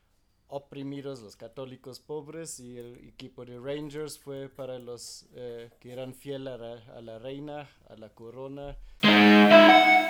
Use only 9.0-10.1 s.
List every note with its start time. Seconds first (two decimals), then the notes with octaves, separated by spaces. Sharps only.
9.05 G#3 D#4
9.51 D#4 E5
9.69 F#5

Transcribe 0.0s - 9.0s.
oprimidos, los católicos pobres, y el equipo de Rangers fue para los eh, que eran fieles a la, a la reina, a la corona,